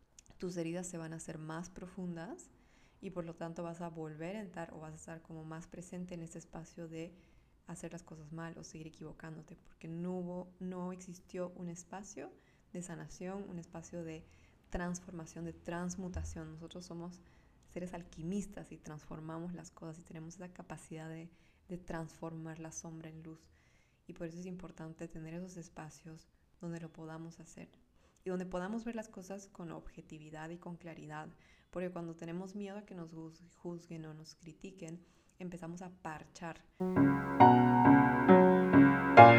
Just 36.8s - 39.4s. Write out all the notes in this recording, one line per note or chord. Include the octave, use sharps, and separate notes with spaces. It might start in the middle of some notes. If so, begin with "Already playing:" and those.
Already playing: F#3
C#2
B2 F#5 A#5
C#2
F#3
C#2
A#2 F5 G#5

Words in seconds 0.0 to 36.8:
tus heridas se van a hacer más profundas y por lo tanto vas a volver a entrar o vas a estar como más presente en ese espacio de hacer las cosas mal o seguir equivocándote, porque no hubo, no existió un espacio de sanación, un espacio de transformación, de transmutación. Nosotros somos seres alquimistas y transformamos las cosas y tenemos esa capacidad de, de transformar la sombra en luz. Y por eso es importante tener esos espacios donde lo podamos hacer y donde podamos ver las cosas con objetividad y con claridad. Porque cuando tenemos miedo a que nos juzguen o nos critiquen, empezamos a parchar